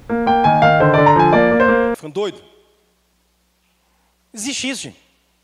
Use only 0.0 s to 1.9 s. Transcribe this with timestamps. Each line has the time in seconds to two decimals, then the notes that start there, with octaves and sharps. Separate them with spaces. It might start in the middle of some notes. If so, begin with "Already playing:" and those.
0.09 A#3
0.26 A#3 G5
0.44 D#3 G#5
0.62 D#3 F5
0.80 D3 C5
0.94 D3 D5
1.06 A#5
1.16 F3 G#5
1.33 A#3 D5
1.51 A#3
1.60 C5
1.68 A#3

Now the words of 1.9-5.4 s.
Ficando doido? Não existe isso, gente.